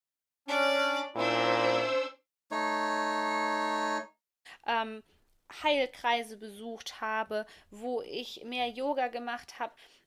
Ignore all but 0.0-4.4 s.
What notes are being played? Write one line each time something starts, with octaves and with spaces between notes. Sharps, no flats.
C#4 D4 D5
A#2 C#4 D4 E4 C5 E6
A3 D#4 C#5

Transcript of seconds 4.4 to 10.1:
ähm, Heilkreise besucht habe, wo ich mehr Yoga gemacht habe,